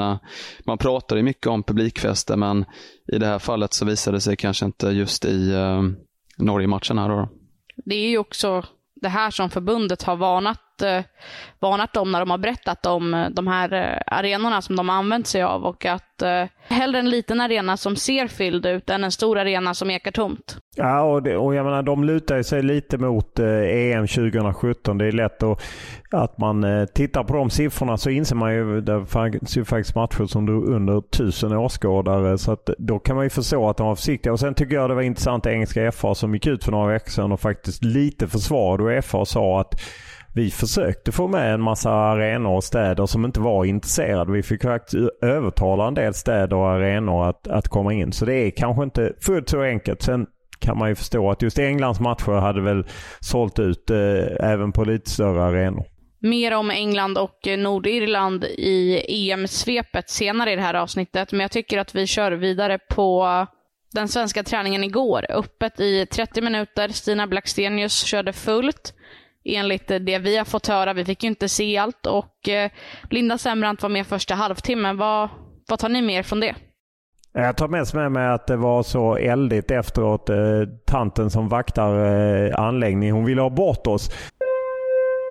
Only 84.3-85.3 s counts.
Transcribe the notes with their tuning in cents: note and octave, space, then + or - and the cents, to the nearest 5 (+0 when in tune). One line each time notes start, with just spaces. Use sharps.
C5 -15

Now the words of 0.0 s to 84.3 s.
Eh, man pratade mycket om publikfester, men i det här fallet så visade det sig kanske inte just i uh, Norge-matchen här då. Det är ju också det här som förbundet har varnat, eh, varnat dem när de har berättat om eh, de här eh, arenorna som de har använt sig av och att eh, hellre en liten arena som ser fylld ut än en stor arena som ekar tomt. Ja, och, det, och jag menar de lutar sig lite mot eh, EM 2017. Det är lätt att, att man eh, tittar på de siffrorna så inser man ju det fanns ju faktiskt matcher som drog under tusen åskådare. Så att, då kan man ju förstå att de var försiktiga. Och sen tycker jag det var intressant engelska FA som gick ut för några veckor sedan och faktiskt lite försvarade och FA sa att vi försökte få med en massa arenor och städer som inte var intresserade. Vi fick faktiskt övertala en del städer och arenor att, att komma in. Så det är kanske inte fullt så enkelt. Sen kan man ju förstå att just Englands matcher hade väl sålt ut eh, även på lite större arenor. Mer om England och Nordirland i EM-svepet senare i det här avsnittet, men jag tycker att vi kör vidare på den svenska träningen igår. Öppet i 30 minuter. Stina Blackstenius körde fullt enligt eh, det vi har fått höra. Vi fick ju inte se allt och eh, Linda Sembrant var med första halvtimmen. Vad, vad tar ni med er från det? Jag tar mest med mig att det var så eldigt efteråt. Eh, Tanten som vaktar eh, anläggningen, hon ville ha bort oss.